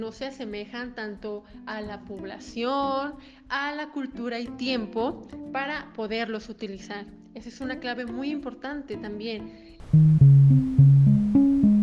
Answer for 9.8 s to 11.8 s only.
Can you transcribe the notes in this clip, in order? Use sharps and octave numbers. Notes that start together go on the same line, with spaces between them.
D#3
C#3
C4
C#3
G#3
C#4
G#3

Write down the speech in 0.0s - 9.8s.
no se asemejan tanto a la población, a la cultura y tiempo para poderlos utilizar. Esa es una clave muy importante también.